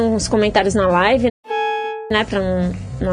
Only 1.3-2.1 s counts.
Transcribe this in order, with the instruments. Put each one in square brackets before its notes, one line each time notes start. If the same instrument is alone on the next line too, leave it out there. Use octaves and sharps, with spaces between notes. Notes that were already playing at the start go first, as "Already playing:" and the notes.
[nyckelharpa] A4 G#5